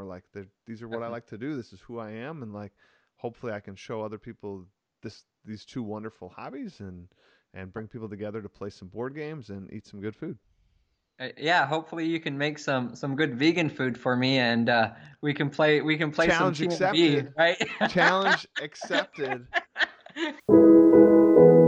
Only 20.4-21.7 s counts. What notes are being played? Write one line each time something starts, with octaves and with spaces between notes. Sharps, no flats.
G#3 E4 G#4 B4
G#3 E4 G#4 B4
E3 B3 G#4 B4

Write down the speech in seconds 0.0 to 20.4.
Like these are what I like to do. This is who I am, and like hopefully I can show other people this these two wonderful hobbies and and bring people together to play some board games and eat some good food. Uh, yeah, hopefully you can make some some good vegan food for me, and uh, we can play we can play Challenge some accepted. right? Challenge accepted.